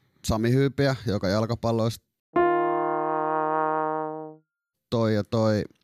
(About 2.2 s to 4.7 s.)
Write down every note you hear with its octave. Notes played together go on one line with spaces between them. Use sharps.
D#3 F4